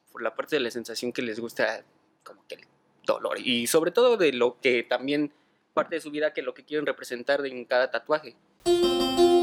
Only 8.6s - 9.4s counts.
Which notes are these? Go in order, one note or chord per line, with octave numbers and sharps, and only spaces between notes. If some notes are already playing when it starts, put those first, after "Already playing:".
F4
C4
C4
F4